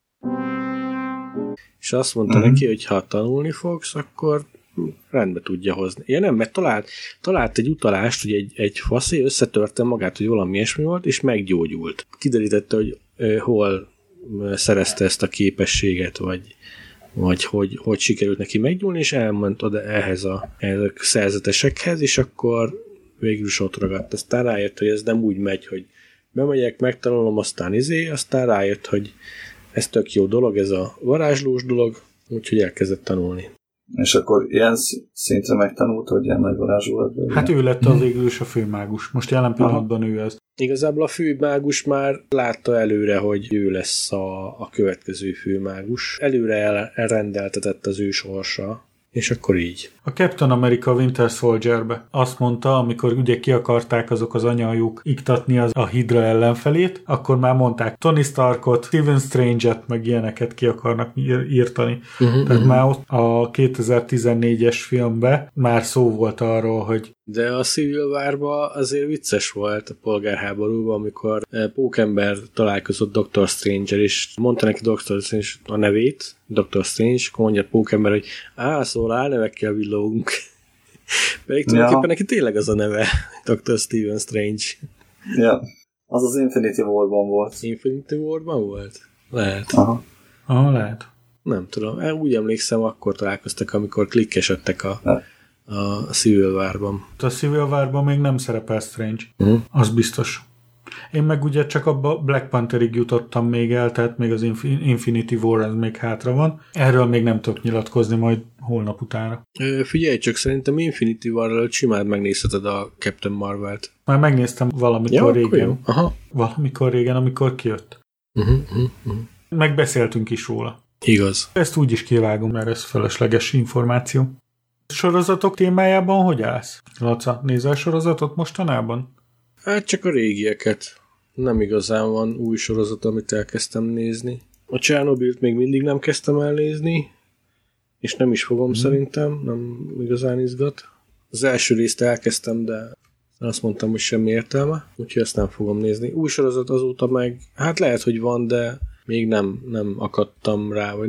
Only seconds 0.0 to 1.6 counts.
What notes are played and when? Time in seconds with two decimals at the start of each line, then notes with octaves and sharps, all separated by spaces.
0.23 B2 G3 B3 C4
1.34 B2 G#3 D4